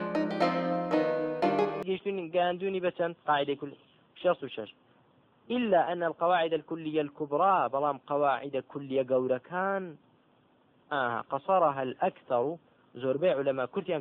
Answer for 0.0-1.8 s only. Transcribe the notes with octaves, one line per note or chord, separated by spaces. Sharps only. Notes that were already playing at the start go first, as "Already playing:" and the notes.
Already playing: F3 G#3 D4
D#4
G4
F3 G#3 C4 D#4 F4
D#3 B3 D#4
D#3 G3 D4 F4
G#4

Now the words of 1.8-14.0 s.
قيشتوني قاندوني بسن قاعدة كل شخص وشش إلا أن القواعد الكلية الكبرى بلام قواعد كلية قورة كان آه قصرها الأكثر زوربي علماء كرتيان